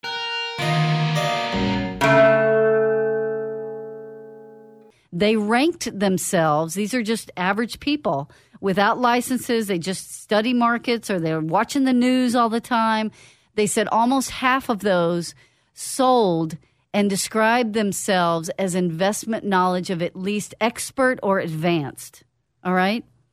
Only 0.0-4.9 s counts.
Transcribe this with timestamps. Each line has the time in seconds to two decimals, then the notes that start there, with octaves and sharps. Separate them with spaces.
0.04 A#4 G5 F#6
0.59 D3 D#3 A#3 B3 F4 D#5
1.15 F#4 D5 D#5 F5
1.53 A#1 F#2 G3 C7
2.01 C#3 A3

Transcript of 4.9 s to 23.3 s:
They ranked themselves, these are just average people without licenses. They just study markets or they're watching the news all the time. They said almost half of those sold and described themselves as investment knowledge of at least expert or advanced. All right?